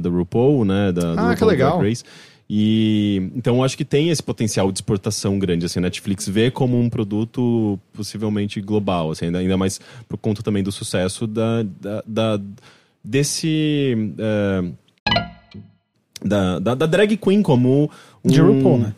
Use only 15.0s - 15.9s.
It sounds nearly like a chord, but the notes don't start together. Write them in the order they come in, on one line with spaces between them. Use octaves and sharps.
G#5 B5 F5